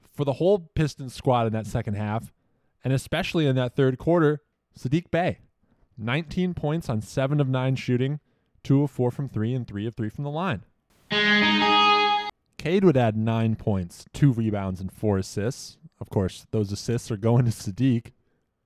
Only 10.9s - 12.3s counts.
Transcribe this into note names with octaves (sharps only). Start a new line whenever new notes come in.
G#3
D#4
G#4